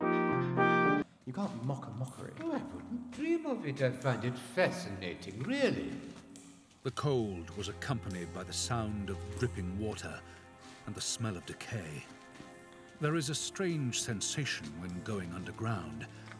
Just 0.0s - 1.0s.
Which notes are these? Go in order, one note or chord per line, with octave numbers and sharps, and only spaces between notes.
F3 A#3 D#4 G4
C3 F3 C4
F3 A#3 D#4 G4
D3 G#3